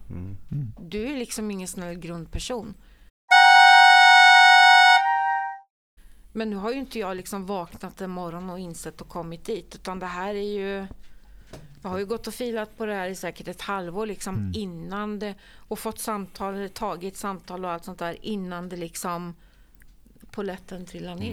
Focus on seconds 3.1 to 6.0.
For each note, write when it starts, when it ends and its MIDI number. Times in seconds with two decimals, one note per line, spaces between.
3.31 4.96 78
3.31 5.55 79
3.31 5.55 82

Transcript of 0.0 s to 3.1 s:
Mm. Du är liksom ingen snäll grundperson.